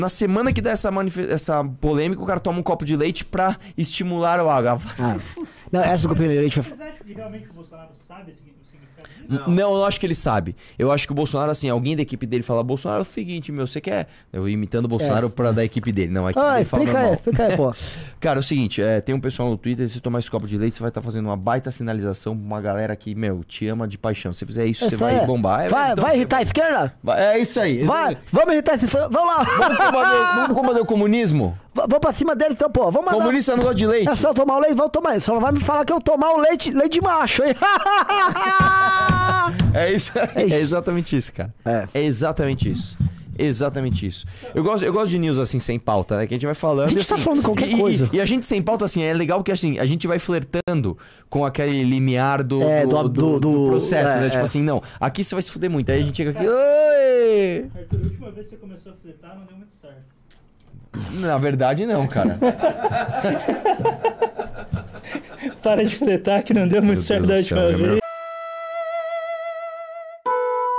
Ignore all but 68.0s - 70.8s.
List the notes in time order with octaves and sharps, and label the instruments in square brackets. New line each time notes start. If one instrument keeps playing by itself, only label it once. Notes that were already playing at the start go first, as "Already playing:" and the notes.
[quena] E5
[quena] A4 [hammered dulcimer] B4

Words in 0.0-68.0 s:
Na semana que dá essa, essa polêmica, o cara toma um copo de leite pra estimular o H. Ah. Não, essa do Copinho de Leite. Vocês acham que realmente o Bolsonaro sabe o significado disso? Não. eu acho que ele sabe. Eu acho que o Bolsonaro, assim, alguém da equipe dele fala: Bolsonaro é o seguinte, meu, você quer. Eu imitando o Bolsonaro pra da equipe dele. Não, a equipe Ah, dele fala explica aí, normal. explica aí, pô. Cara, é o seguinte, é, tem um pessoal no Twitter, se você tomar esse copo de leite, você vai estar fazendo uma baita sinalização pra uma galera que, meu, te ama de paixão. Se você fizer isso, você Essa vai é. bombar. É, Vai, então- vai irritar a esquerda? vai- É isso aí. Vai, vamos irritar esse. Vamos lá! Vamos combater, vamos combater o comunismo? V- Vamos pra cima dele então, pô. Vamos mandar. Comunista não gosta de leite. É só tomar o leite, vamos tomar. Só não vai me falar que eu tomar o leite, leite de macho, hein? É isso. É, exatamente isso, cara. É. É exatamente isso. Exatamente isso. Eu gosto, eu gosto de news assim, sem pauta, né? Que a gente vai falando. A gente e, assim, tá falando qualquer e- coisa. E, a gente sem pauta, assim, é legal porque assim, a gente vai flertando com aquele limiar do, É, do, do- do- do- do processo, é, né? Tipo é. assim, não, aqui você vai se fuder muito. Aí a gente chega aqui. Oi! Arthur, a última vez que você começou a fletar não deu muito certo. Na verdade, não, cara. Para de fletar que não deu muito Meu certo Deus da última é melhor vez.